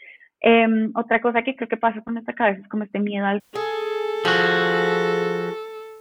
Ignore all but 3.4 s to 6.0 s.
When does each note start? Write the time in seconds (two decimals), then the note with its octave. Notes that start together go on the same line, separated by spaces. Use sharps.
3.55 G#4 A4
4.25 F3 F#4 G#4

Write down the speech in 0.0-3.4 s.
Em, otra cosa que creo que pasa con nuestra cabeza es como este miedo al